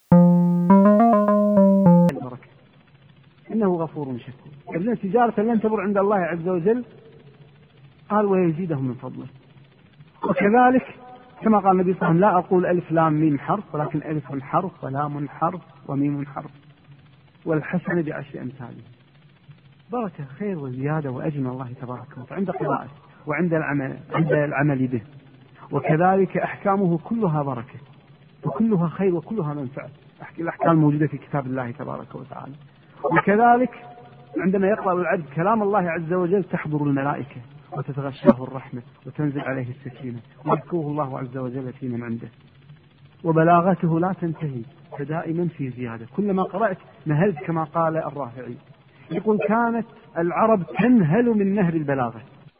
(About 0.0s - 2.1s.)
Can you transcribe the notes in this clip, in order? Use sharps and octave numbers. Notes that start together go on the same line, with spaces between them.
F3
G3
G#3
A#3
G#3
G#3
G3
F3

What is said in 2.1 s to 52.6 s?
البركة. إنه غفور شكور. يرجون تجارة لن تبور عند الله عز وجل قال ويزيدهم من فضله. وكذلك كما قال النبي صلى الله عليه وسلم لا أقول ألف لام ميم حرف ولكن ألف حرف ولام حرف وميم حرف. والحسنة بعشر أمثاله بركة خير وزيادة وأجر من الله تبارك وتعالى. عند قراءته وعند العمل عند العمل به. وكذلك أحكامه كلها بركة وكلها خير وكلها منفعة. الأحكام الموجودة في كتاب الله تبارك وتعالى. وكذلك عندما يقرأ العبد كلام الله عز وجل تحضر الملائكة. وتتغشاه الرحمة وتنزل عليه السكينة. ويذكره الله عز وجل في من عنده. وبلاغته لا تنتهي فدائما في زيادة. كلما قرأت نهلت كما قال الرافعي. يقول كانت العرب تنهل من نهر البلاغة.